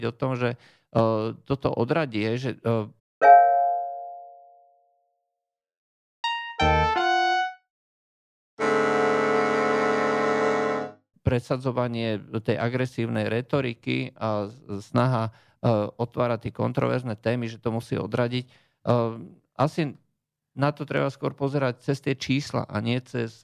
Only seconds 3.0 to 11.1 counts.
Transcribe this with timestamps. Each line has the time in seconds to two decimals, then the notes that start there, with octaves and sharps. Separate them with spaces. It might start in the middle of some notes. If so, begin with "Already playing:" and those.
3.22 A#4 C#5 E5 F5 G#5
6.24 A#5
6.60 D#2 D#3 A4 G5
6.96 F4 F#5
8.60 G#2 D3 A3 C4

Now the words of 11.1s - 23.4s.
presadzovanie tej agresívnej retoriky a snaha e, otvárať tie kontroverzné témy, že to musí odradiť. Asi na to treba skôr pozerať cez tie čísla a nie cez